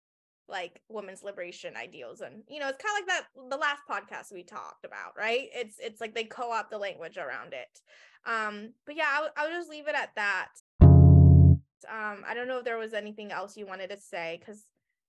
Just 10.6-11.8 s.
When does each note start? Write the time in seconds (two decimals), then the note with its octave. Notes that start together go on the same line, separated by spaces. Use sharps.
10.81 F2 C#3